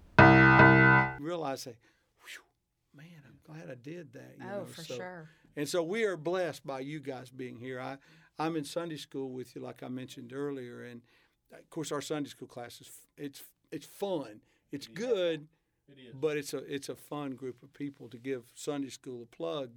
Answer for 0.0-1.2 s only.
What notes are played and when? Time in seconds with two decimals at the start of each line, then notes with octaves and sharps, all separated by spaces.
0.19 C2
0.59 C2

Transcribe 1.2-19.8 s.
realize say Whew, man i'm glad i did that you oh, know, for so- sure. and so we are blessed by you guys being here. I, I'm in Sunday school with you, like I mentioned earlier, and uh, of course our Sunday school class is it's it's fun. It's good, It is. but it's a it's a fun group of people to give Sunday school a plug.